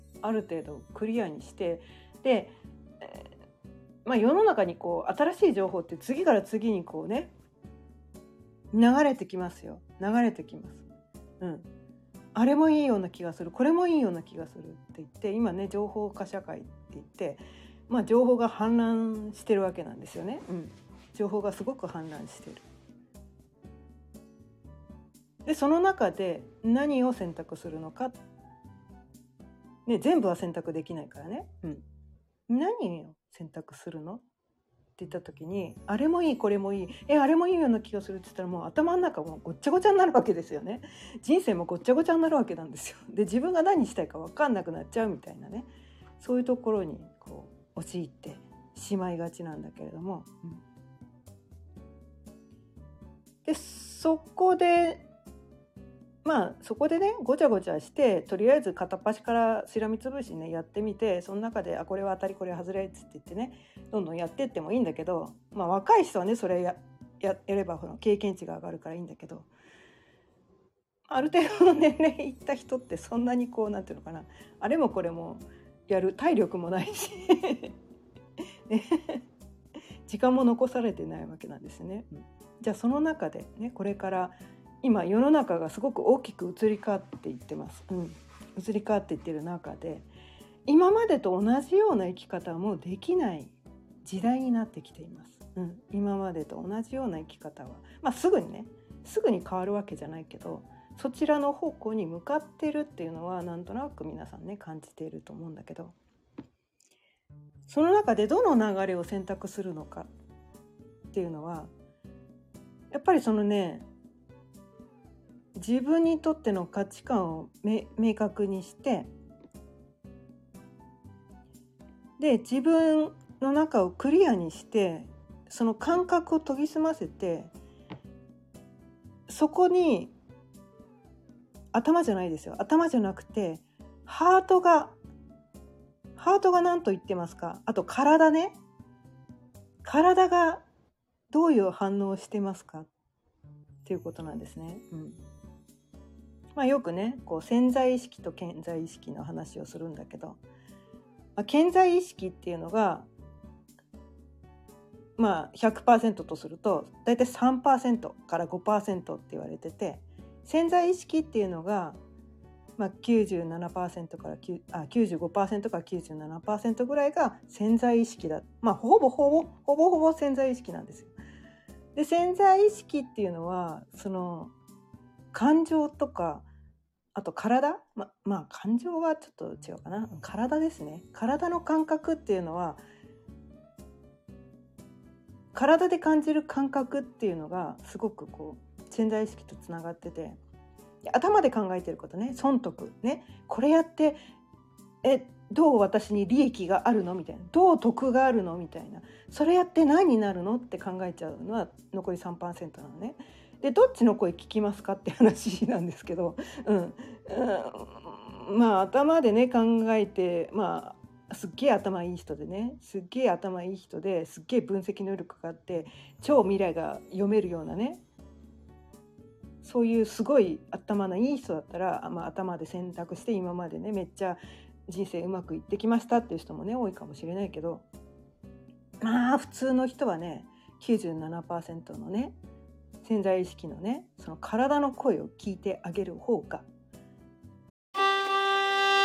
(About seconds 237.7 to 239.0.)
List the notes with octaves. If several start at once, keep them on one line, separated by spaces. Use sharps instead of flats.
G4
G4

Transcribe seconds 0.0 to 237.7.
ある程度クリアにしてで、え、まあ、世の中にこう新しい情報って次から次にこうね流れてきますよ流れてきます。うんあれもいいような気がする。これもいいような気がするって言って今ね情報化社会って言ってまあ情報が氾濫してるわけなんですよね、うん、情報がすごく氾濫してる。でその中で何を選択するのか、ね、全部は選択できないからね、うん、何を選択するの？って言った時にあれもいいこれもいいえあれもいいような気がするって言ったらもう頭の中もごっちゃごちゃになるわけですよね。人生もごっちゃごちゃになるわけなんですよ。で自分が何したいか分かんなくなっちゃうみたいなね。そういうところにこう陥ってしまいがちなんだけれども、うん、でそこでまあそこでねごちゃごちゃしてとりあえず片っ端からしらみつぶしねやってみてその中であこれは当たりこれは外れっつって言ってねどんどんやってってもいいんだけどまあ若い人はねそれやややればほら経験値が上がるからいいんだけどある程度の年齢いった人ってそんなにこうなんていうのかなあれもこれもやる体力もないしね、時間も残されてないわけなんですね。うん、じゃあその中でねこれから今世の中がすごく大きく移り変わっていってます、うん、移り変わっていってる中で今までと同じような生き方はもうできない時代になってきています、うん、今までと同じような生き方は、まあ、すぐにねすぐに変わるわけじゃないけどそちらの方向に向かってるっていうのはなんとなく皆さんね感じていると思うんだけどその中でどの流れを選択するのかっていうのはやっぱりそのね自分にとっての価値観を明確にしてで自分の中をクリアにしてその感覚を研ぎ澄ませてそこに頭じゃないですよ。頭じゃなくてハートがハートが何と言ってますか？あと体ね。体がどういう反応をしてますか？っていうことなんですね。うん。まあ、よくねこう潜在意識と潜在意識の話をするんだけど、まあ、潜在意識っていうのが まあ100%とすると大体3%から5%って言われてて 潜在意識っていうのが、まあ97%から9あ95%から97%ぐらいが潜在意識だまあほぼほぼほぼほぼ潜在意識なんですよ。で潜在意識っていうのはその感情とかあと体？ままあ感情はちょっと違うかな。体ですね。体の感覚っていうのは体で感じる感覚っていうのがすごくこう潜在意識とつながってて頭で考えてることね。損得ね。これやってえどう私に利益があるの？みたいな。どう得があるの？みたいな。それやって何になるの？って考えちゃうのは残り3%なのね。でどっちの声聞きますかって話なんですけど、うん、うん、まあ頭でね考えてまあすっげえ頭いい人でねすっげえ頭いい人ですっげえ分析能力があって超未来が読めるようなねそういうすごい頭のいい人だったら、まあ、頭で選択して今までねめっちゃ人生うまくいってきましたっていう人もね多いかもしれないけどまあ普通の人はね 97%のね 潜在意識のねその体の声を聞いてあげる方が